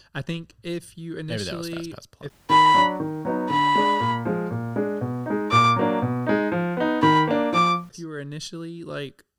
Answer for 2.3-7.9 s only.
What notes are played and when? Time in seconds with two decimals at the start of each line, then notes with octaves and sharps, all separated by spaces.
2.49 D#3 B5
2.74 F#3 D4
3.00 D#3
3.25 F#3 B3 D#4
3.50 D3 B5
3.75 G#3 D4
4.00 A#2
4.25 F3 G#3
4.51 A#2
4.76 G#3 D4
5.01 B2
5.26 G#3 D#4
5.51 A#2 D6
5.76 F#3 A#3 D4
6.02 B2
6.27 G#3 D#4
6.52 F3
6.77 B3 D#4
7.02 D#3 B5
7.28 A#3 D4
7.53 F3 D6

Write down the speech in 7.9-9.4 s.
if you were initially like